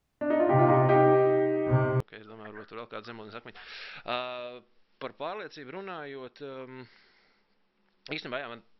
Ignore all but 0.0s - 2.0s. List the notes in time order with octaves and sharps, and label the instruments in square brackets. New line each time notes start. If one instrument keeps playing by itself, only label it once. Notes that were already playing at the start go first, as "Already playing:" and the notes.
[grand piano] D4
D#4
F4
[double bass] C3 [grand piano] D#4 G4
[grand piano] F4
D#4 G4
D#4 G4
[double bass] C3